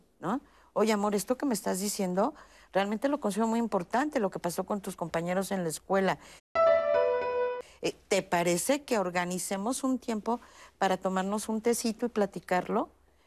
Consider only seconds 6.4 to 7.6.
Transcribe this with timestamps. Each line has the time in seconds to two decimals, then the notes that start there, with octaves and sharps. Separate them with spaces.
6.55 E5
6.67 D5
6.94 B4
7.21 B4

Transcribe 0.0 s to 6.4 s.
¿no? Oye, amor, esto que me estás diciendo, realmente lo considero muy importante, lo que pasó con tus compañeros en la escuela.